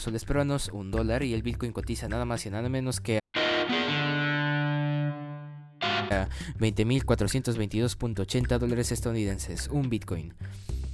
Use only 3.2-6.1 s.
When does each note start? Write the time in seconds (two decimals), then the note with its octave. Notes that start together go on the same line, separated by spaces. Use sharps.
3.36 D#4 F4 F#4 A#4 D#5
3.69 B3 G#4
3.88 D3
5.82 G#2 F#4 G4 F5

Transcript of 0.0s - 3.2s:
soles peruanos, un dólar, y el Bitcoin cotiza nada más y nada menos que